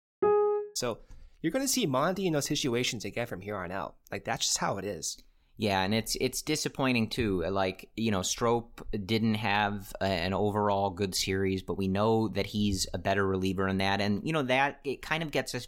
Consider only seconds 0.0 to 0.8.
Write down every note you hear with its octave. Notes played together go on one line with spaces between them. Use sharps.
G#4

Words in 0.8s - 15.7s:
So you're going to see Monty in those situations again from here on out. Like that's just how it is. Yeah, and it's it's disappointing too. Like you know, Strop didn't have a, an overall good series, but we know that he's a better reliever in that, and you know that it kind of gets us